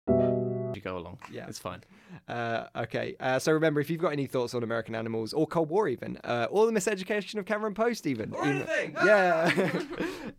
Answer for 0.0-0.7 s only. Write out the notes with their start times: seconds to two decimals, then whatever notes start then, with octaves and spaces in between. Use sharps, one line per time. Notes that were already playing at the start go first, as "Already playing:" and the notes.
0.07 B2 G3 B3 E5
0.18 D#5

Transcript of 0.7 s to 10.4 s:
you go along. Yeah. it's fine. Uh, okay, uh, so remember, if you've got any thoughts on American Animals or Cold War, even uh, or the miseducation of Cameron Post, even or anything! yeah,